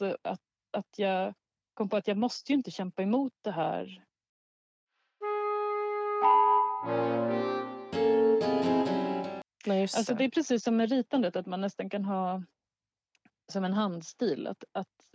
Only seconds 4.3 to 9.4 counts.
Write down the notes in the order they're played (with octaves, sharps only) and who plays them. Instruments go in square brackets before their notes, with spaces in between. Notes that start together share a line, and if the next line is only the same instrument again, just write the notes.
[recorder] G#4
[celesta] G5 A5 B5
[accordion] A#2 [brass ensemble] F3 C#4
[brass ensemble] C4 D4 G4
[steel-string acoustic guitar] A#3 C#4 A4
C3 B3 E4 F4 G#4 D#5
B2 F3 C4 D#4 E4 G#4
F#3 G3 C#4 E4
G3